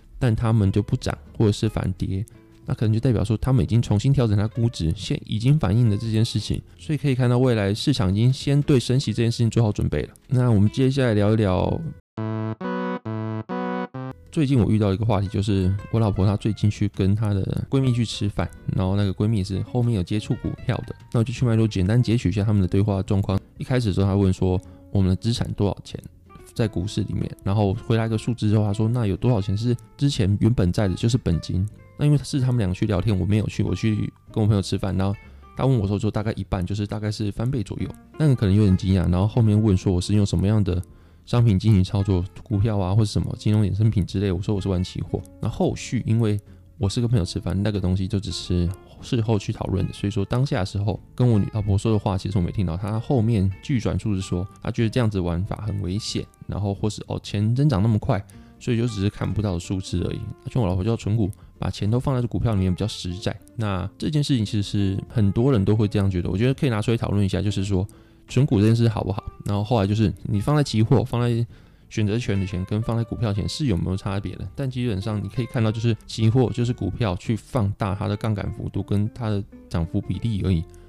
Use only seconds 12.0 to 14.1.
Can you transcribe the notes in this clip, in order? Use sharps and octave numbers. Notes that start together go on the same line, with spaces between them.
A2
F#3 B3
A2
F#3 B3
C3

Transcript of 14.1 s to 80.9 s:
最近我遇到一个话题，就是我老婆她最近去跟她的闺蜜去吃饭，然后那个闺蜜是后面有接触股票的，那我就去脉络简单截取一下他们的对话状况。一开始的时候，她问说我们的资产多少钱在股市里面，然后回来一个数字之后，她说那有多少钱是之前原本在的，就是本金。那因为是他们两个去聊天，我没有去，我去跟我朋友吃饭。然后他问我说，说大概一半，就是大概是翻倍左右。那个可能有点惊讶。然后后面问说我是用什么样的商品进行操作，股票啊，或者什么金融衍生品之类。我说我是玩期货。那后续因为我是跟朋友吃饭，那个东西就只是事后去讨论的。所以说当下的时候跟我女老婆说的话，其实我没听到。他后面据转述是说，他觉得这样子玩法很危险，然后或是哦钱增长那么快。所以就只是看不到数字而已。像我老婆叫存股，把钱都放在这股票里面比较实在。那这件事情其实是很多人都会这样觉得。我觉得可以拿出来讨论一下，就是说存股这件事好不好？然后后来就是你放在期货、放在选择权的钱跟放在股票钱是有没有差别的？但基本上你可以看到，就是期货就是股票去放大它的杠杆幅度跟它的涨幅比例而已。